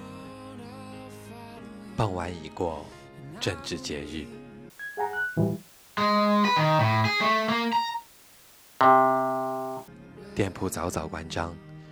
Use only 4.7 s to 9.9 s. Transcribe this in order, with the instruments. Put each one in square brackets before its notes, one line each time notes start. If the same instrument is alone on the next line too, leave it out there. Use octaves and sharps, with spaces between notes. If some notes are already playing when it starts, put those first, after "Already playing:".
[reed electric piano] G#6
G#4 F#5 G#5 A#5
F#6
A2 E3 F#3 G3
[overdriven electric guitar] G#3
B4
D#3
A2
G#4
A3
A#3
A#5
[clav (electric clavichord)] C3